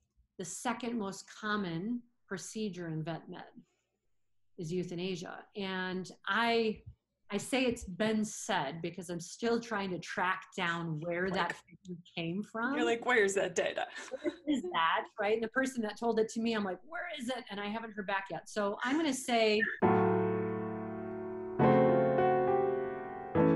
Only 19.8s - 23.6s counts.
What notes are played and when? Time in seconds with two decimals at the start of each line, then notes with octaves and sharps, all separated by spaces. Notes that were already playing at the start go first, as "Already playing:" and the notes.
19.82 A2 F#3 A3 F4
21.59 C#3 F3 A3 C4 F#4
21.88 F4
22.18 F#4
22.47 G4
23.35 E3 A3 C#4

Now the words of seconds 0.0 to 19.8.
the second most common procedure in vet med is euthanasia. And i I say it's been said because I'm still trying to track down where like, that came from. You're like, where's that data? Where is that? Right. And the person that told it to me, I'm like, where is it? And I haven't heard back yet. So I'm going to say